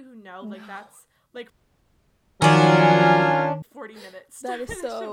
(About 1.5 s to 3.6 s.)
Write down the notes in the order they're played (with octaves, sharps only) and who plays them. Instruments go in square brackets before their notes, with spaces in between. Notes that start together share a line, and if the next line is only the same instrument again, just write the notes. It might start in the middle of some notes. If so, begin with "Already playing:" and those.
[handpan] D#3 [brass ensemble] F3 F#3 [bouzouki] C#4 D4 [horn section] F4 A#4 G#5